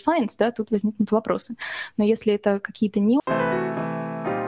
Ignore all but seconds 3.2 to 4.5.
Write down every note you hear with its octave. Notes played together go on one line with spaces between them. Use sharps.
C3 E3 A3 C5
B4
F#4
C3 E3 A3
A#2 G3 C4 D#4 F4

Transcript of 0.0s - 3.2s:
science, да, тут возникнут вопросы. Но если это какие-то не